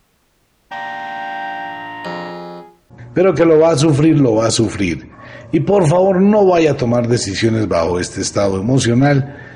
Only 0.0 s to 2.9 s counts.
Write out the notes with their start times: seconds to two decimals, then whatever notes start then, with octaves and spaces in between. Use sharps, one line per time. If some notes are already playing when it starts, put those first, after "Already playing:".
0.72 D4 F4 G5 A#5
2.05 F2 G#4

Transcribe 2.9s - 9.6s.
Pero que lo va a sufrir, lo va a sufrir. Y por favor no vaya a tomar decisiones bajo este estado emocional